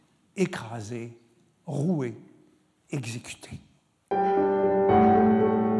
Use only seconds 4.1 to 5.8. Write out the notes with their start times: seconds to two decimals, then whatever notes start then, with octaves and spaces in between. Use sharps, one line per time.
4.11 G3 G5
4.37 D4
4.63 G3
4.89 A2 F#5
5.15 A3
5.41 A3